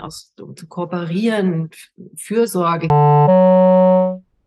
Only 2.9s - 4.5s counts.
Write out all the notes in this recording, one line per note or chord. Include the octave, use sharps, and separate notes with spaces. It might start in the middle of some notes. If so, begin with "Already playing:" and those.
Already playing: D3
F#3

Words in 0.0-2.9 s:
aus zu kooperieren, Fürsorge